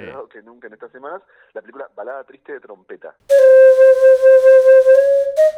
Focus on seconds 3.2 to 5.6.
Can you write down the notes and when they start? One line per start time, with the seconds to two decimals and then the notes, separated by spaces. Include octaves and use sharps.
3.30 C#5
3.39 C5
4.95 C#5
5.37 D#5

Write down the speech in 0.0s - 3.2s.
añorado que nunca en estas semanas, la película Balada Triste de Trompeta.